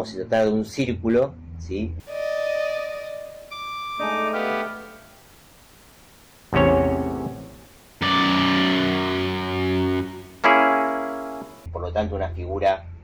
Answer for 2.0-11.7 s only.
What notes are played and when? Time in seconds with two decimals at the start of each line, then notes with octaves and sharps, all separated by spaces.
2.11 D5 D#5
3.51 D6
4.00 G#3 A3 D4 D#4
4.33 B3 G4 F5
6.53 A1 E2 C3 C#4 C#5
8.02 F#2 D5
10.44 A#3 C#4 E4 G#4